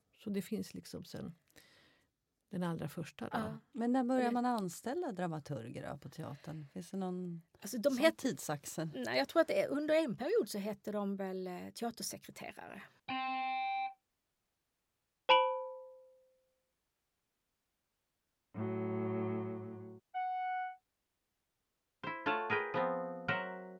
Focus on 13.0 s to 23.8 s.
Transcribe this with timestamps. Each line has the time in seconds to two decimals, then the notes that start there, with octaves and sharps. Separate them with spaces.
13.09 G5 C6
15.29 C5 A5 B5 D7 F#7
18.54 A2 F#3
20.15 F#5
22.03 E4 C5
22.26 A3 F4 C#5 F#5 A5
22.50 G#4 A#4 B4 G5
22.74 F3 B3 C4
23.28 F#3 A#4 C5 E5 F#5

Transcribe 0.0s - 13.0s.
Så det finns liksom sen den allra första. Då. Ja. Men när börjar man anställa dramaturger då, på teatern? Finns det någon alltså de het... tidsaxel? Nej, jag tror att under en period så hette de väl eh, teatersekreterare.